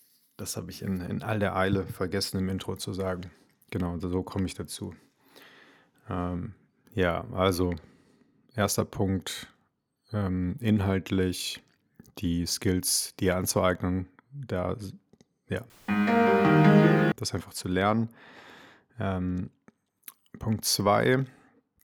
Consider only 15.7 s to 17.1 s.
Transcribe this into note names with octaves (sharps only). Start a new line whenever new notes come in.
G#2
A#3
G3
D#3
G#3
F3